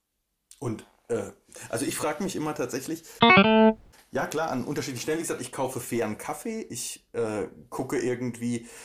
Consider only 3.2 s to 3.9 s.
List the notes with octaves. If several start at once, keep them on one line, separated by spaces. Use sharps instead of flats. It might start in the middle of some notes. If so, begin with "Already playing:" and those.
A#3
F#4
G3
A3